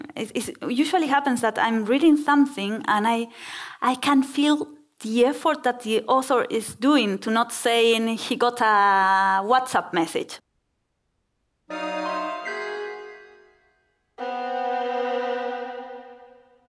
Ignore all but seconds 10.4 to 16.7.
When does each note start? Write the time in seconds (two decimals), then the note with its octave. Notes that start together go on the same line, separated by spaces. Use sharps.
11.70 F#3 D#4 D5 F5 D#6
12.06 E5 C6
12.45 A#3 F#4 G#4 G6 B6 C7
14.18 B3 C4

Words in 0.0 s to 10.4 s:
It, usually happens that I'm reading something and I I can feel the effort that the author is doing to not saying he got a WhatsApp message